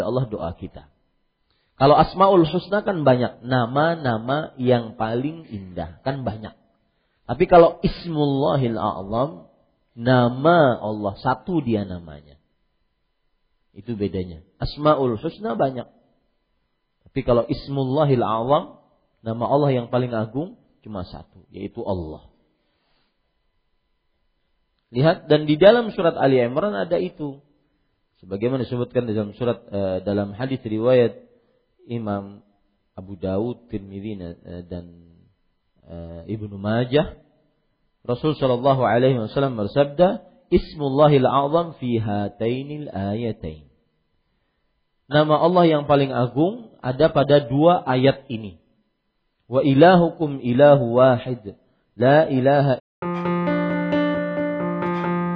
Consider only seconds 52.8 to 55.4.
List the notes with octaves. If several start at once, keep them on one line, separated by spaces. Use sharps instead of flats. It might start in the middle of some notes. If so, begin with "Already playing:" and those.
F3
F3
D4
D4
D4
D4
D4
F3
F3
F3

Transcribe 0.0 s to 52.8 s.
Allah doa kita. Kalau Asmaul Husna kan banyak, nama-nama yang paling indah kan banyak. Tapi kalau Ismullahil A'lam, nama Allah satu dia namanya. Itu bedanya. Asmaul Husna banyak. Tapi kalau Ismullahil A'lam, nama Allah yang paling agung cuma satu, yaitu Allah. Lihat dan di dalam surat Ali Imran ada itu sebagaimana disebutkan dalam surat uh, dalam hadis riwayat Imam Abu Dawud, Tirmidzi uh, dan uh, Ibnu Majah Rasul sallallahu alaihi wasallam bersabda Ismullahil azam fi hatainil ayatain Nama Allah yang paling agung ada pada dua ayat ini. Wa ilahukum ilahu wahid. La ilaha